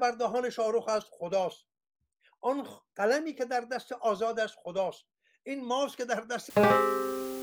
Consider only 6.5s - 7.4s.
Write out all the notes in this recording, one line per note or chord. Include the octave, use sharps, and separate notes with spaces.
G#3
G4
C4